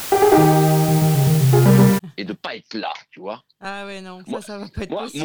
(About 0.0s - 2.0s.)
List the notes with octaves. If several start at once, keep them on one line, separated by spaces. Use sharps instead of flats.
G4
G#4
D#4 G4
D#3
D#3
D#3
C#3
D#3
C3
F4 G#4
G3 A#3
G3 A#3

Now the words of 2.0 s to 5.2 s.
et de pas être là, tu vois. Ah ouais, non, ça, ça va pas être moi, possible.